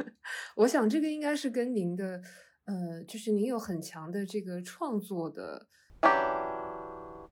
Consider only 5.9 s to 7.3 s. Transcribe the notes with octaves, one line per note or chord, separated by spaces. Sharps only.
E3 F#3 C#4 D4 G4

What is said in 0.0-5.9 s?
我想这个应该是跟您的，呃，就是您有很强的这个创作的